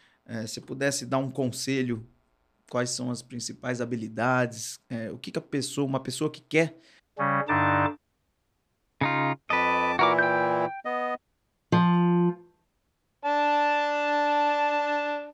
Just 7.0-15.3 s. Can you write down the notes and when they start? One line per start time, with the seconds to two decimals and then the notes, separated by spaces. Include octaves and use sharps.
7.18 C#3 G3 C#4
7.48 G2 D3 D4 D#4 A5 D6
9.01 C#3 D#4 F4
9.50 F2 B4 D#5 A5 D6
9.99 A#2 E3 E4 F#4 A#4 D6
10.19 G5 G6
10.85 B3 D#5
11.72 F3
13.25 D4 A5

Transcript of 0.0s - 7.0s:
É, se pudesse dar um conselho, quais são as principais habilidades, é, o que, que a pessoa, uma pessoa que quer